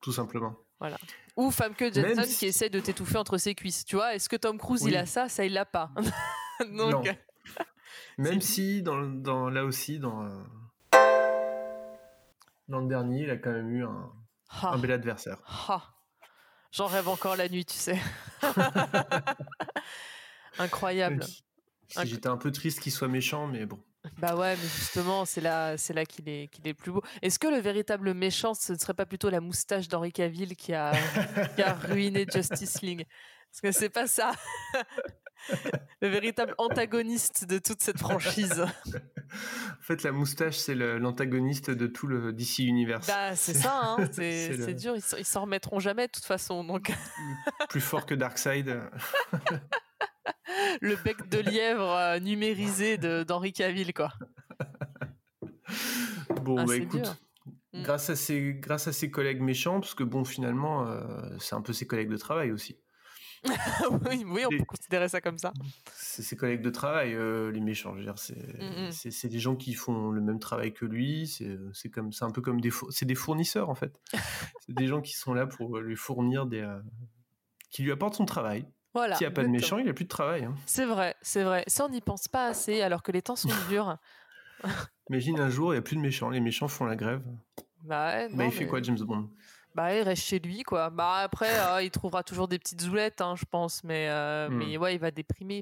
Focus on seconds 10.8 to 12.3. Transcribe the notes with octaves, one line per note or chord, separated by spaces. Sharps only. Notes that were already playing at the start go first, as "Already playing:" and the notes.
A3 G4 C5